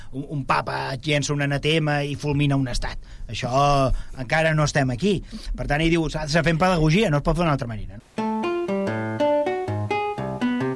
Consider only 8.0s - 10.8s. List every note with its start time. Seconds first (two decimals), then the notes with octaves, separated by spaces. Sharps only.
8.18 A3
8.44 F4
8.68 G3
8.87 A2
9.20 D4
9.46 F#4
9.68 G#2
9.91 G#4
10.18 C2
10.41 B3
10.60 C3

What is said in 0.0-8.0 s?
un, un papa llença un anatema i fulmina un estat. Això encara no estem aquí. Per tant, ell diu, s'ha de fer pedagogia, no es pot fer d'una altra manera,